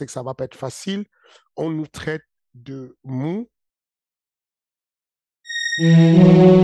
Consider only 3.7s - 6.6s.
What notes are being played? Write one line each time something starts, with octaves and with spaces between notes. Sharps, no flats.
A#6
E3
F#3